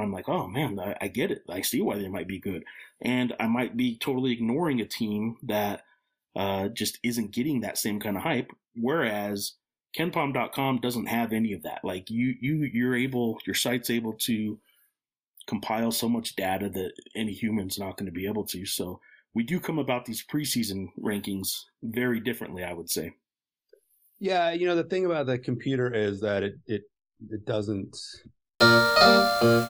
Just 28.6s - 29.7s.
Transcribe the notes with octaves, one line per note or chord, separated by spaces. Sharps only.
A#2 A#4 D5
D#5
G3 A#3 D5 F5
A#2